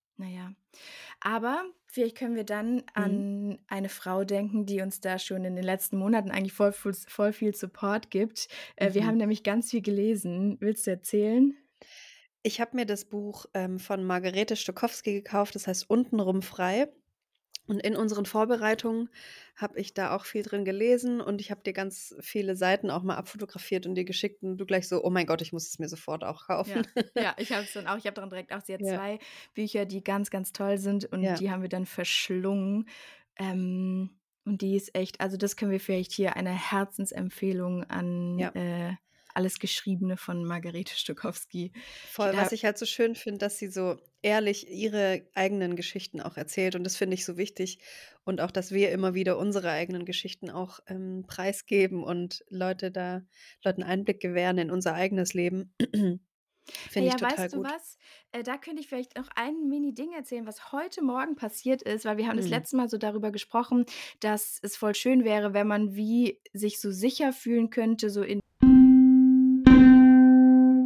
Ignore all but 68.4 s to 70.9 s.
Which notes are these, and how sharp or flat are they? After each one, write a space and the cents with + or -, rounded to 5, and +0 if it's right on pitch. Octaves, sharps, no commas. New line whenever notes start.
C4 -15
C4 -30